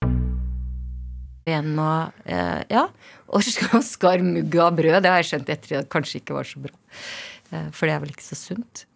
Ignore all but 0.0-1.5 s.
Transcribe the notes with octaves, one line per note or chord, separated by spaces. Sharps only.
B1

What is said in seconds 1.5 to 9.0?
igjen. Og, uh, ja, og skar mugg av brød. Det har jeg skjønt etter at det kanskje ikke var så bra. Uh, for det er vel ikke så sunt.